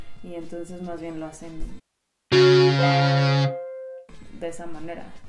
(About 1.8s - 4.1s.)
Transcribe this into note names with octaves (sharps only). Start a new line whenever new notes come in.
C#3 F#4
C5 F5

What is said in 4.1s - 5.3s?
de esa manera.